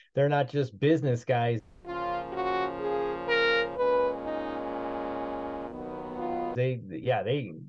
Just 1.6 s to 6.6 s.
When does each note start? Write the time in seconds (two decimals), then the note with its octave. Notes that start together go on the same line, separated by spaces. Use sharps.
1.85 C#3 F3 A#3 C#4 F4
2.33 F#4
2.80 G#4
3.29 A#4
3.76 A#2 G#3 C#4 B4
4.25 D#4
5.68 D#2 D#3 F#3 B3
6.17 F4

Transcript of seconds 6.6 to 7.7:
They, yeah, they